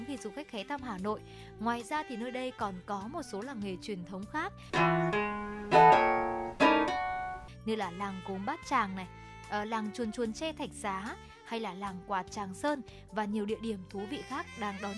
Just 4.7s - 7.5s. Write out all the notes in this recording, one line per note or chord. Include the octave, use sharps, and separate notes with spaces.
E3 C4 F4 F#4
G#3
E3 F#4 A4 D#5
A#2 C#5 G5
A3 C#4 D#4 E4 A#4 D5
F#4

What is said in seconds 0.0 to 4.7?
khi du khách ghé thăm Hà Nội. Ngoài ra thì nơi đây còn có một số làng nghề truyền thống khác